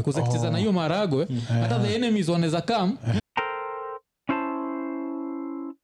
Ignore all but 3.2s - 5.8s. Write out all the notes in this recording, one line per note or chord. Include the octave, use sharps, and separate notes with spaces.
A4 A#4 C5 G5 A#5
C#4 E4 C5 F#5 A5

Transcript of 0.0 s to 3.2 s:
Bcause akicheza na hiyo maragwe hata the enemies wanaweza kam